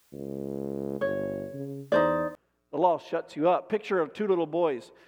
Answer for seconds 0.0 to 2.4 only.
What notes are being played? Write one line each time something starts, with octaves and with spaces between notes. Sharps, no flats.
C#2
G1 C#5
C#3
E2 D#4 C5 D5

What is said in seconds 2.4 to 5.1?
The law shuts you up. Picture of two little boys.